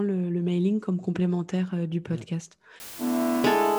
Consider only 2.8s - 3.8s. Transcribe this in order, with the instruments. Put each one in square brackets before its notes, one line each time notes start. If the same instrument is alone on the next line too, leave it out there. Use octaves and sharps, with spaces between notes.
[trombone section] D3 A3 E4 [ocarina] B3
[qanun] G#3 A4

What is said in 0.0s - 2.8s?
le, mailing comme complémentaire euh, du mmh. podcast.